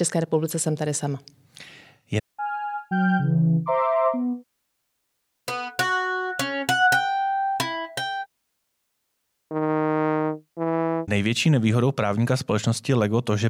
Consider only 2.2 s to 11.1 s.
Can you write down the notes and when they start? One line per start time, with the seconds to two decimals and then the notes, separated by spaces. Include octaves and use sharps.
2.38 G#5 F6
2.91 F#3 G5 F6 G6
3.19 C#3 E3
3.66 C5 E5 A#5 C6 D6
4.13 B3
5.48 B3
5.79 F#4
6.39 C#4
6.69 F#5
6.92 G5
7.60 E4
7.97 G5
9.52 D#3
10.57 E3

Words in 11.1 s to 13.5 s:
největší nevýhodou právníka společnosti LEGO to, že